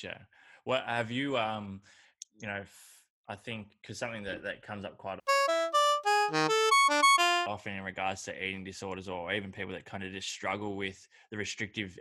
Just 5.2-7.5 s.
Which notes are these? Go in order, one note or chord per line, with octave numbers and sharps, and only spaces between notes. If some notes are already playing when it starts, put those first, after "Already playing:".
C#5
E4
D5
G#4
D#3
A4
C#6
D4
C#6
F4